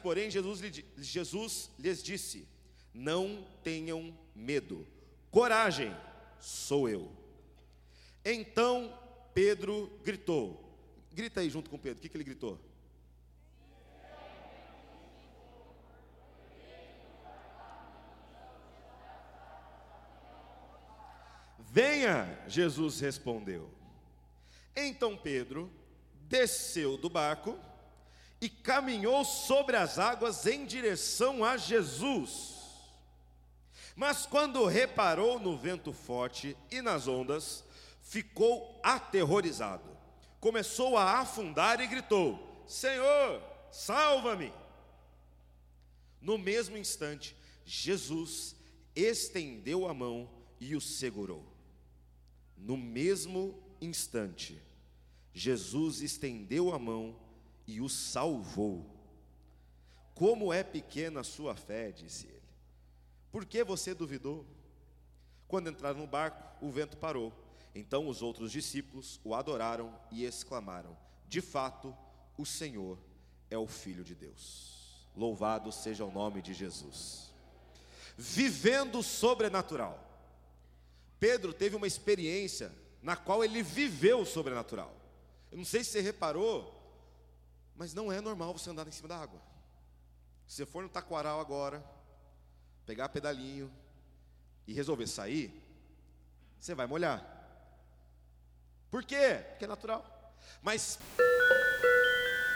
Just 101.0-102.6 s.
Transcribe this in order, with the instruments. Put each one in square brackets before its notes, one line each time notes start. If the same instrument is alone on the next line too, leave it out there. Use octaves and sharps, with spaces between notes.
[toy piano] B4 [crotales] A6
[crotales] F#6
[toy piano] C5
[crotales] F#6
[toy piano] B4 [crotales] B6
[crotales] G7
G6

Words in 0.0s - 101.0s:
porém, Jesus, Jesus lhes disse: Não tenham medo, coragem, sou eu. Então Pedro gritou. Grita aí junto com Pedro. O que, que ele gritou? Venha, Jesus respondeu. Então Pedro desceu do barco e caminhou sobre as águas em direção a Jesus. Mas quando reparou no vento forte e nas ondas, ficou aterrorizado. Começou a afundar e gritou: Senhor, salva-me! No mesmo instante, Jesus estendeu a mão e o segurou. No mesmo instante, Jesus estendeu a mão e o salvou. Como é pequena a sua fé, disse ele. Por que você duvidou? Quando entraram no barco, o vento parou. Então os outros discípulos o adoraram e exclamaram: De fato, o Senhor é o Filho de Deus. Louvado seja o nome de Jesus. Vivendo sobrenatural. Pedro teve uma experiência na qual ele viveu o sobrenatural. Eu não sei se você reparou, mas não é normal você andar em cima da água. Se você for no taquaral agora, pegar pedalinho e resolver sair, você vai molhar. Por quê? Porque é natural. Mas